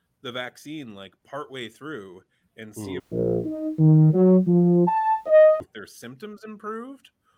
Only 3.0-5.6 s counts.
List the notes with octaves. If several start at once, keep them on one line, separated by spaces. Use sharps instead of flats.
A#1
D#4
D#3
F#3
F3
A5
D#5